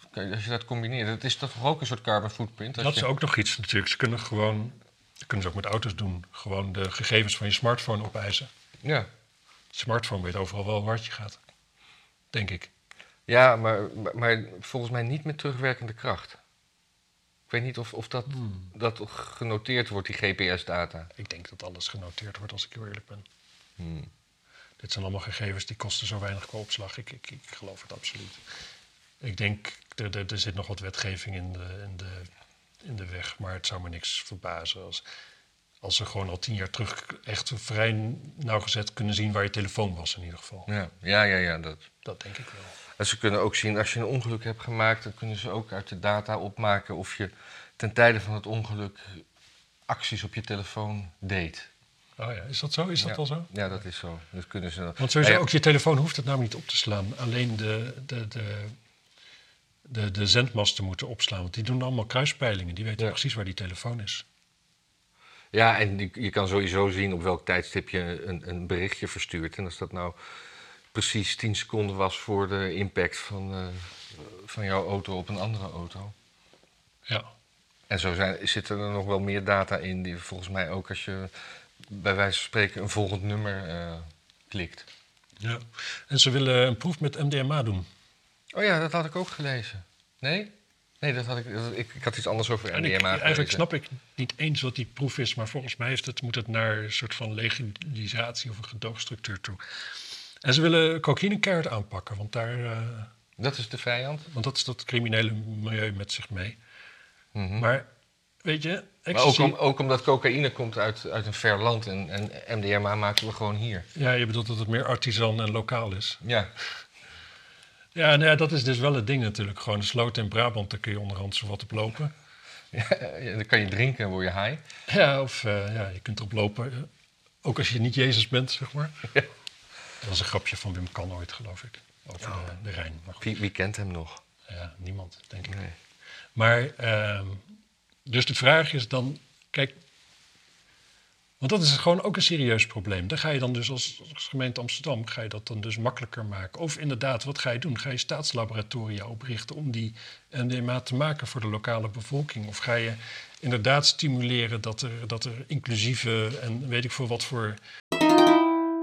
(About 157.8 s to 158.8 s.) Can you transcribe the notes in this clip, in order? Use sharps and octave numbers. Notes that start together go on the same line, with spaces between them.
E5
D#4
F4
G5
E4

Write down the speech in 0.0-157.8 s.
als je dat combineert. Dat is toch ook een soort carbon footprint? Dat is je- ook nog iets natuurlijk. Ze kunnen gewoon, dat kunnen ze ook met auto's doen, gewoon de gegevens van je smartphone opeisen. Ja. Smartphone weet overal wel hoe hard je gaat. Denk ik. Ja, maar, maar, maar volgens mij niet met terugwerkende kracht. Ik weet niet of, of dat, Hmm. dat genoteerd wordt, die GPS-data. Ik denk dat alles genoteerd wordt als ik heel eerlijk ben. Hmm. Dit zijn allemaal gegevens die kosten zo weinig qua opslag. Ik, ik, ik geloof het absoluut. Ik denk, er, er, er zit nog wat wetgeving in de, in, de, in de weg. Maar het zou me niks verbazen als, als ze gewoon al tien jaar terug echt vrij nauwgezet kunnen zien waar je telefoon was in ieder geval. Ja, ja, ja, ja dat. Dat denk ik wel. En ze kunnen ook zien, als je een ongeluk hebt gemaakt, dan kunnen ze ook uit de data opmaken of je ten tijde van het ongeluk acties op je telefoon deed. Oh ja, is dat zo? Is dat ja. al zo? Ja, dat is zo. Dat kunnen ze. Want sowieso, Ja, ook je telefoon hoeft het namelijk niet op te slaan. Alleen de, de, de, de, de zendmasten moeten opslaan. Want die doen allemaal kruispeilingen. Die weten Ja. precies waar die telefoon is. Ja, en je kan sowieso zien op welk tijdstip je een, een berichtje verstuurt. En als dat nou precies 10 seconden was voor de impact van, eh, van jouw auto op een andere auto. Ja. En zo zijn, zitten er nog wel meer data in, die volgens mij ook als je bij wijze van spreken een volgend nummer eh, klikt. ja. En ze willen een proef met MDMA doen. Oh ja, dat had ik ook gelezen. Nee? Nee, dat had ik, dat- ik, ik had iets anders over En MDMA ik, gelezen. eigenlijk snap ik niet eens wat die proef is. Maar volgens mij heeft het, moet het naar een soort van legalisatie of een gedoogstructuur toe. En ze willen cocaïne keihard aanpakken. Want, daar, eh, Dat is de vijand. want dat is dat criminele milieu met zich mee. Mhm. Maar weet je, Maar ook, om- ook omdat cocaïne komt uit, uit een ver land en, en MDMA maken we gewoon hier. Ja, je bedoelt dat het meer artisan en lokaal is. Ja, Ja, nou ja, dat is dus wel het ding natuurlijk. Gewoon de sloot in Brabant, daar kun je onderhand zo wat op lopen. ja, dan kan je drinken en word je high. Ja, of eh, ja, je kunt erop lopen. eh, Ook als je niet Jezus bent, zeg maar. Ja. Dat was een grapje van Wim Kan ooit, geloof ik. Over Oh. de, de Rijn. Maar Wie, wie kent hem nog? ja, niemand, denk ik. Nee. Maar, ehm, dus de vraag is dan, kijk, want dat is gewoon ook een serieus probleem. Daar ga je dan dus als, als gemeente Amsterdam, ga je dat dan dus makkelijker maken. Of inderdaad, wat ga je doen? Ga je staatslaboratoria oprichten om die MDMA te maken voor de lokale bevolking? Of ga je inderdaad stimuleren dat er, dat er inclusieve en weet ik veel wat voor